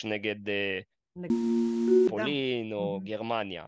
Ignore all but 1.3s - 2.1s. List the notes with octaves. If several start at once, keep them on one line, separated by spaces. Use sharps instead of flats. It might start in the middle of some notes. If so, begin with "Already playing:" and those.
Already playing: A#3 F4
F#4